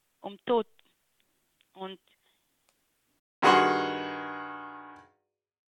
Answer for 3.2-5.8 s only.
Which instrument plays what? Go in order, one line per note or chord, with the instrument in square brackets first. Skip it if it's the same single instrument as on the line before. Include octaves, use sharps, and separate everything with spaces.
[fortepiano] G2 D#3 F#4 G#4 F#5 C6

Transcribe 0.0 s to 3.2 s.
um Tod. Und